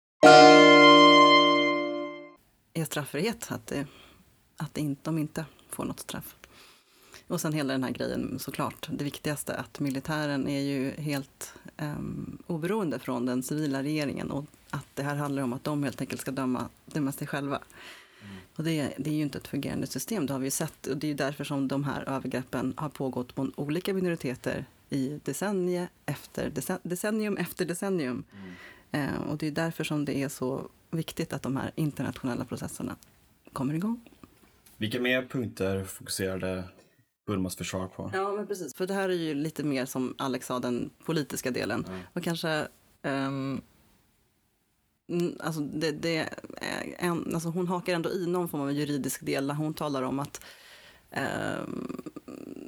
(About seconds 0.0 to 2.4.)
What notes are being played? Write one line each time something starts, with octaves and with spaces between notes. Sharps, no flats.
D#3 D4 F4 D#5 F#5 C6 F6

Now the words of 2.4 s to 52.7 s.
är straffrihet, att, det, att det inte, de inte får något straff. Och sen hela den här grejen såklart, det viktigaste att militären är ju helt um, oberoende från den civila regeringen och att det här handlar om att de helt enkelt ska döma, döma sig själva. Och det, det är ju inte ett fungerande system, det har vi ju sett. Och det är ju därför som de här övergreppen har pågått på olika minoriteter i decennium efter decen- decennium. Efter decennium. Eh, och det är därför som det är så viktigt att de här internationella processerna kommer igång. Vilka mer punkter fokuserade Burmas försvar på? Ja, men precis. För det här är ju lite mer som Alex sa, den politiska delen. Och kanske... mm, alltså det, det, är en, alltså hon hakar ändå i någon form av juridisk del när hon talar om att ehm,